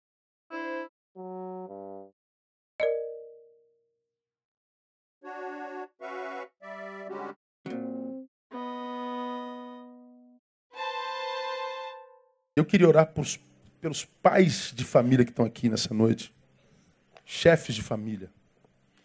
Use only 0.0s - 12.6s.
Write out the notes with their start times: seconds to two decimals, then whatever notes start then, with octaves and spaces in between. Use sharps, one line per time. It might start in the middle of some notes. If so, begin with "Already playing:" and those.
0.52 D4 E4 C5
1.17 F#3
1.68 G2
2.80 A#4 D5 D#5
5.24 D4 F#4 C#5
6.01 C#4 F#4 B4 E5 F5 C#6
6.62 G3 D5 E5
7.09 D3 G3 G#3 C#4 F#4 G4
7.66 A#2 F#3 C4
8.51 B3 D#5
10.73 B4 C5 A5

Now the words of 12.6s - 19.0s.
eu queria orar por pelos pais de família que estão aqui nessa noite, chefes de família.